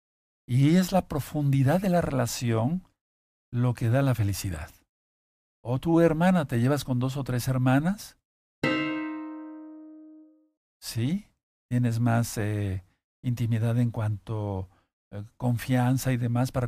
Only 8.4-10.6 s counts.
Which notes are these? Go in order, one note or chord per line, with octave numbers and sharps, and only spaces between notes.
D#4 C5 E5 F5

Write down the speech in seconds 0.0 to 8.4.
Y es la profundidad de la relación lo que da la felicidad. O tu hermana, te llevas con dos o tres hermanas,